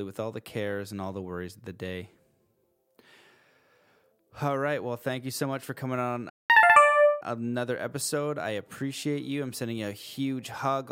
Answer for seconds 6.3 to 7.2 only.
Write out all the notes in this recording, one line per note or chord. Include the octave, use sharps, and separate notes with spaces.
A#5
A5
F5
A5
D5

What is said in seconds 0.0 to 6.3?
with all the cares and all the worries of the day. All right. Well, thank you so much for coming on